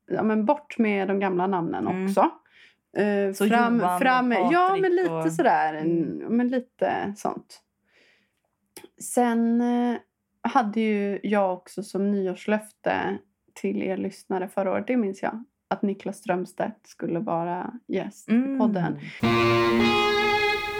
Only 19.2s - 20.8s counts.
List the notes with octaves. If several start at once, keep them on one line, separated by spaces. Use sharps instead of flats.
A#3 F4
G#4